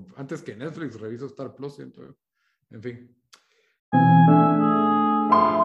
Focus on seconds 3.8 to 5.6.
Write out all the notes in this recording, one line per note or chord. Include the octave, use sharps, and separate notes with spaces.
B2 E3 C4 G#5
A3 D4 A4 E5
G#4
F3 E5 C6